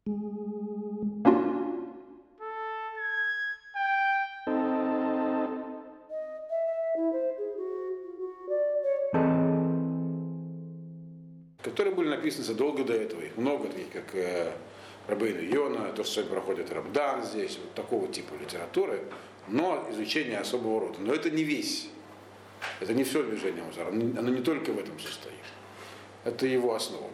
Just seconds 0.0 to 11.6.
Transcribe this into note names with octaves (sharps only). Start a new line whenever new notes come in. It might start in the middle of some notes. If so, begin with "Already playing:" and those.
G#3
A#3 C#4 D4 F4 F#4
A4
G#6
G5
C4 D#4 A4
D#5
E5
E5
E4
C5
G#4
F#4
F4
F#4
D5
C#5
E3 C4 G#4 A4 B4 D#5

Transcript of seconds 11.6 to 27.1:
которые были написаны задолго до этого. Их много таких, как э, Рабейну Йона, то, что проходит Рабдан здесь, вот такого типа литературы, но изучение особого рода. Но это не весь, это не все движение Музара, оно, не только в этом состоит. Это его основа.